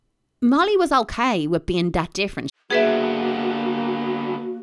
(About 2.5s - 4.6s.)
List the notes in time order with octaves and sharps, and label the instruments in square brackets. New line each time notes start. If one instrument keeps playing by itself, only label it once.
[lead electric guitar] D3 B3 [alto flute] A#3 [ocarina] F#4 [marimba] G#4 B4 E5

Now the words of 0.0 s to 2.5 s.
Molly was okay with being that different.